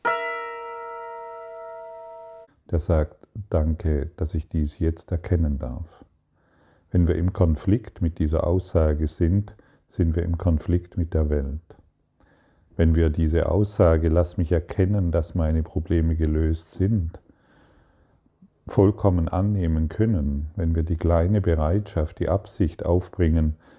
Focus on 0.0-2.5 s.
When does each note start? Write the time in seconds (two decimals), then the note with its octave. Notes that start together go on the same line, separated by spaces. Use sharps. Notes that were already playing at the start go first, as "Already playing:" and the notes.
0.05 A#4 E5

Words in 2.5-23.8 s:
der sagt, danke, dass ich dies jetzt erkennen darf. Wenn wir im Konflikt mit dieser Aussage sind, sind wir im Konflikt mit der Welt. Wenn wir diese Aussage, lass mich erkennen, dass meine Probleme gelöst sind, vollkommen annehmen können, wenn wir die kleine Bereitschaft, die Absicht aufbringen,